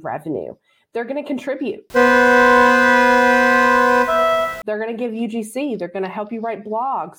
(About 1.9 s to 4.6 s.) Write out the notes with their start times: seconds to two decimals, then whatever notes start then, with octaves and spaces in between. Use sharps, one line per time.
1.95 B3 B4 C5
4.08 E5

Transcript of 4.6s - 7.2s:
They're going to give UGC. They're going to help you write blogs.